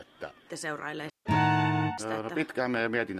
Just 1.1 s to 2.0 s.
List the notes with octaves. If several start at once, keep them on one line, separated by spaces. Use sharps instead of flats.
A2 D#3 F#5 A5 A#5